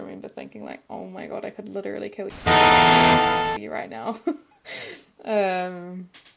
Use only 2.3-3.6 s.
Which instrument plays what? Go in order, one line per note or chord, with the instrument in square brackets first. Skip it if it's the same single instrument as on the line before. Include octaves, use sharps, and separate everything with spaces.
[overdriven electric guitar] E2 D#4 [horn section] B3 D#5 F5 [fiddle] A4